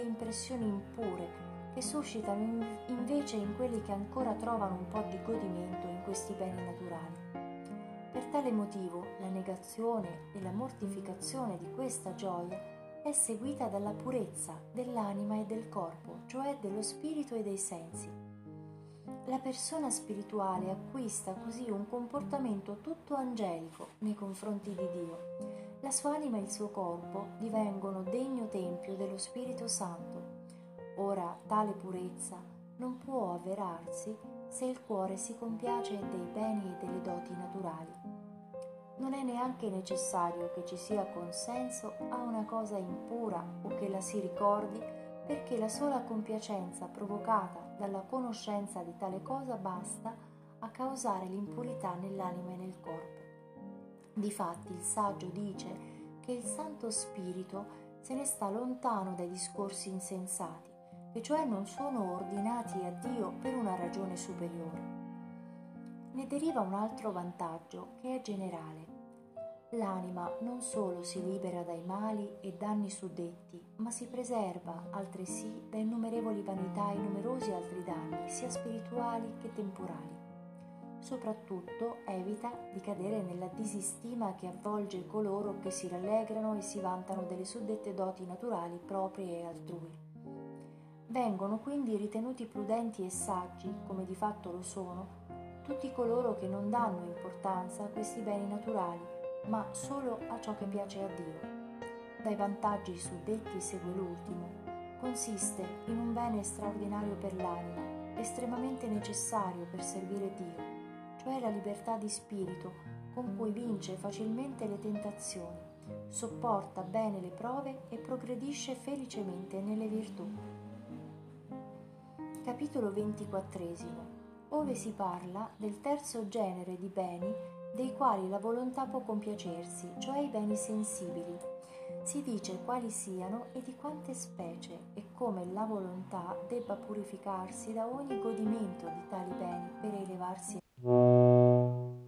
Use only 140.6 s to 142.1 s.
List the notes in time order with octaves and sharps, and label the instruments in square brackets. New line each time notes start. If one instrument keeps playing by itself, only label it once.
[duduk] B2